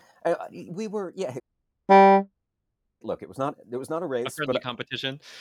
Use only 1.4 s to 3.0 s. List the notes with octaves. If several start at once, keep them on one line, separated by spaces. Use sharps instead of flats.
G3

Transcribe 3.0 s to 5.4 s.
Look, it was not it was not a race, a friendly but competition.